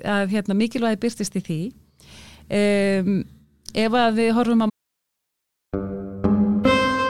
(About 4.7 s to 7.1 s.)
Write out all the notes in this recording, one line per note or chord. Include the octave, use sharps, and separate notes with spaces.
G2
G2 G#3
C4 C5